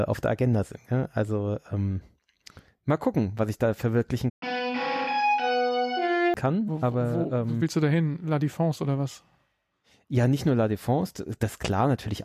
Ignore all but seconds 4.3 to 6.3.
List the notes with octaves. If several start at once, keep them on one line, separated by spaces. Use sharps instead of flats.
B3
C4 C#4 B4
G#5
B3 F#5
F4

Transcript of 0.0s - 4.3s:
auf der Agenda sind. Ja? Also ähm, mal gucken, was ich da verwirklichen